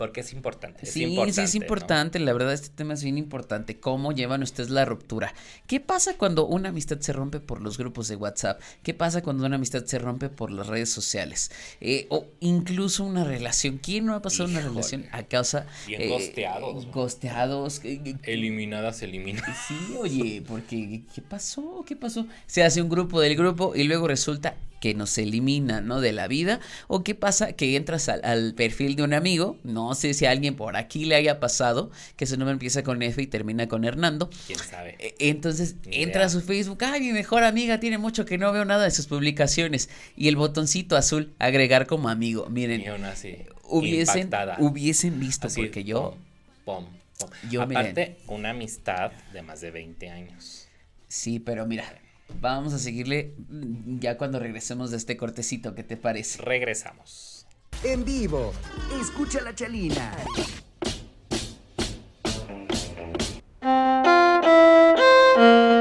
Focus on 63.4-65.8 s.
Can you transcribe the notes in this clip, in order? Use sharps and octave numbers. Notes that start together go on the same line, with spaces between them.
C4
F4
E4
C5
A#3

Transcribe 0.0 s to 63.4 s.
Porque es importante. sí, sí, es importante. La verdad, este tema es bien importante. ¿Cómo llevan ustedes la ruptura? ¿Qué pasa cuando una amistad se rompe por los grupos de WhatsApp? ¿Qué pasa cuando una amistad se rompe por las redes sociales? Eh, o incluso una relación. ¿Quién no ha pasado una relación a causa. Bien eh, Eliminadas, eliminadas. Sí, oye, porque ¿qué pasó? ¿Qué pasó? Se hace un grupo del grupo y luego resulta que nos elimina, ¿no? De la vida. O qué pasa que entras al, perfil de un amigo, no sé si a alguien por aquí le haya pasado, que su nombre empieza con F y termina con Hernando. ¿Quién sabe? E, entonces entra a su Facebook, ay, mi mejor amiga tiene mucho que no veo nada de sus publicaciones. Y el botoncito azul, agregar como amigo. Miren, hubiesen, hubiesen visto, porque yo... Pom, Yo, Aparte, una amistad de más de 20 años. Sí, pero mira, Vamos a seguirle ya cuando regresemos de este cortecito, ¿qué te parece? Regresamos. En vivo, escucha la chalina.